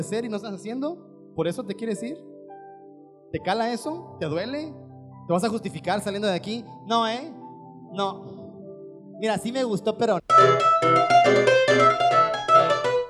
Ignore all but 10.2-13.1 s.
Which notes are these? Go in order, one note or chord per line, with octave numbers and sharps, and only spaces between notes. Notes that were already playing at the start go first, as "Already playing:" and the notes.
E5
C3 E3 G#3 D5
E5
C3 E3
F5
F5
B2 G#3 C4 D5
D5
C5
B2 G#3 C4 D5
E5
F5
F5
E3 A3 D4 E5
G#5
E5
E3 A3 D4 F5
D5
B4